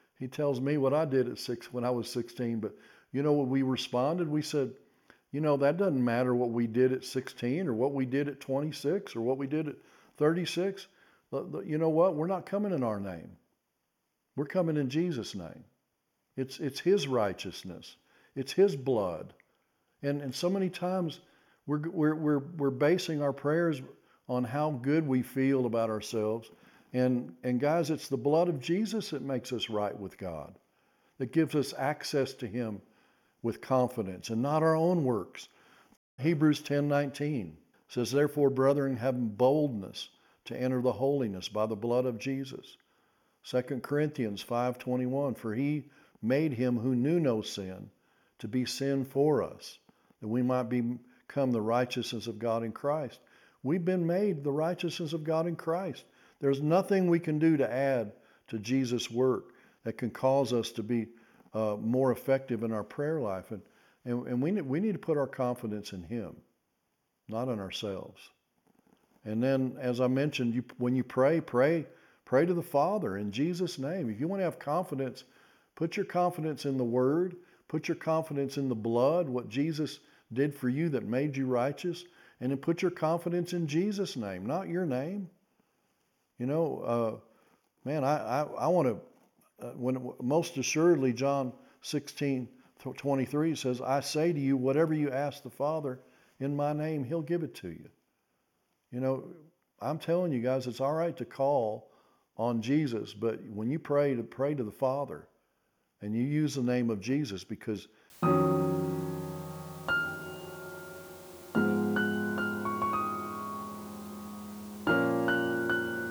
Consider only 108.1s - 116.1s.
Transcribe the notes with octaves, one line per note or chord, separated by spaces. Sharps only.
F2 D#3 F#3 C#4 D#6
F6
G#2 F3 G#3 B3 F6
F#6
F6
C#6
C#6
D#6
A#2 F3 A#3 C#4 F6
F#6
F#6